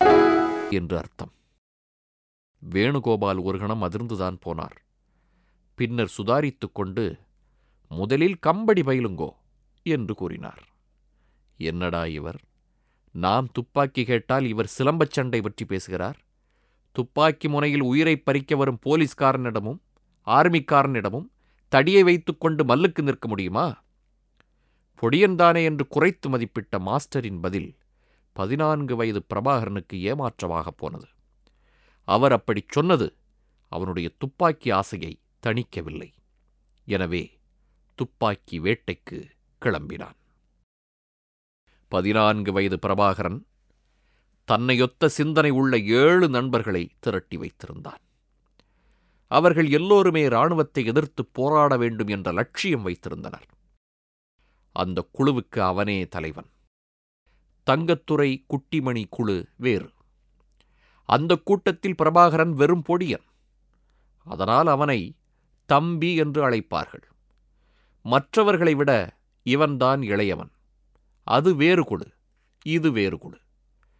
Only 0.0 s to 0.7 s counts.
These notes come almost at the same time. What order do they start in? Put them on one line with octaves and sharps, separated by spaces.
F#4 G#4 E4